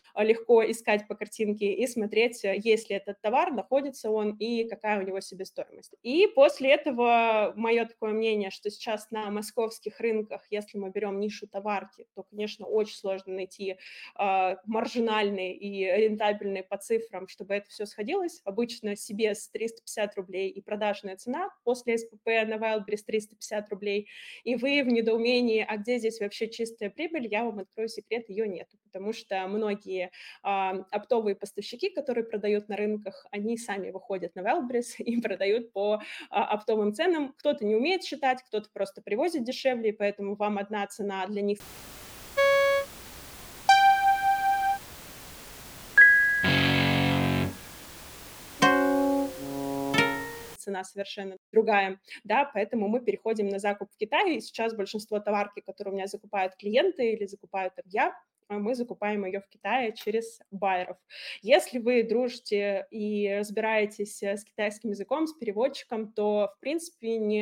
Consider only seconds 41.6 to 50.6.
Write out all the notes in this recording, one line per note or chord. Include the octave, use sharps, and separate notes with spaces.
C#5
G5
G#6 B6
F#2 C#3
C#4 F#4 C5
C#3
A4 A#4